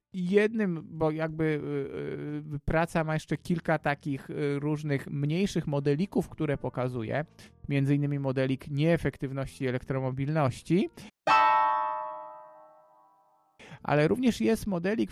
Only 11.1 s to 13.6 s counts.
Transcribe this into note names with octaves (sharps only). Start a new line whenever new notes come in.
D#5 G5 A5 B5 C#6 E6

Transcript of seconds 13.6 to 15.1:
ale również jest modelik,